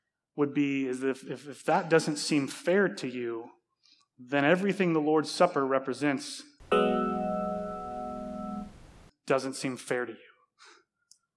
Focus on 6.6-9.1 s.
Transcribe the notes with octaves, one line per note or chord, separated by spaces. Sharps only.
F#3 G#3 B3 D#5 F#5 E6